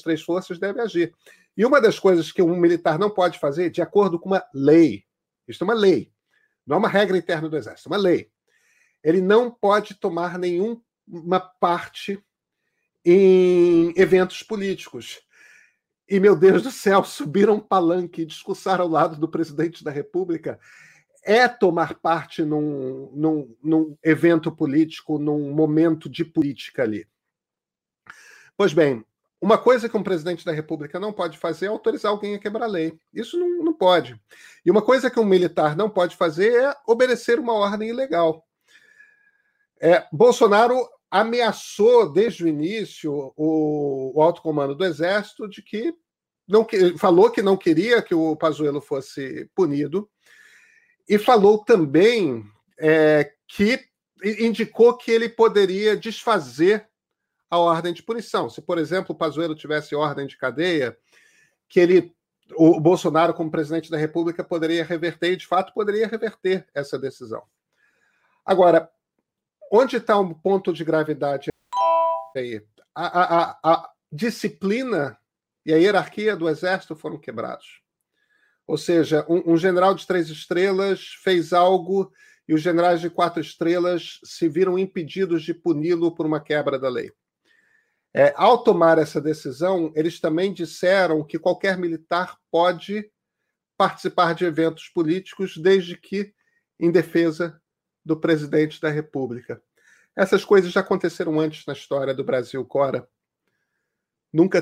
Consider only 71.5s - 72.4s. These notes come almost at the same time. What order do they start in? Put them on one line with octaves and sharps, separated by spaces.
B5 G5 E5